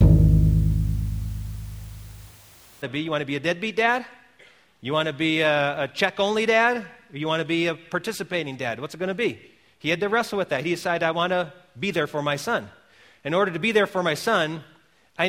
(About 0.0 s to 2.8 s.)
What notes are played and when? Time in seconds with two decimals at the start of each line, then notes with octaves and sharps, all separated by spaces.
0.01 G#1 E2 D#3